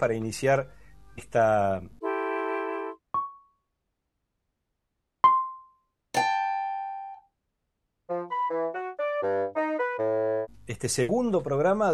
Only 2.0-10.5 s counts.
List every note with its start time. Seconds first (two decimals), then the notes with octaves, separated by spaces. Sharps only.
2.01 E4 G4 A4 C6
3.14 C#6
5.24 C6
6.14 G5 A5
8.10 F3
8.31 B5
8.50 E3
8.75 F#4
8.99 D5
9.23 G2
9.56 D#4
9.79 B4
9.99 A2